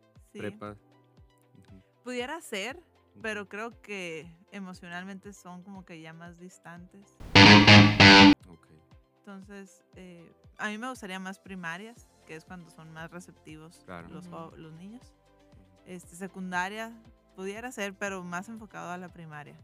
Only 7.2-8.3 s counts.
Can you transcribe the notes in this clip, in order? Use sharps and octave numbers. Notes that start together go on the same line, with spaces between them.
G2
G#2
G#2
G2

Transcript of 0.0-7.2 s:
Sí. prepa. Pudiera ser, pero creo que emocionalmente son como que ya más distantes.